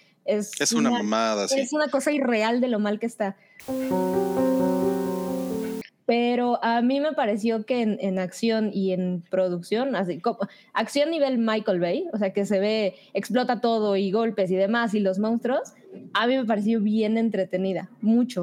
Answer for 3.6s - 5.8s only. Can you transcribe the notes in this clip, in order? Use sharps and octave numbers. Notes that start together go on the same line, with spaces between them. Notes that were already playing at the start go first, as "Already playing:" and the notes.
C4
F#3
G4
C4
F#3
G4
F#3
C4
A3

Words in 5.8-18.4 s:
Pero a mí me pareció que en, en acción y en producción, así como acción nivel Michael Bay, o sea que se ve, explota todo y golpes y demás y los monstruos, a mí me pareció bien entretenida, mucho.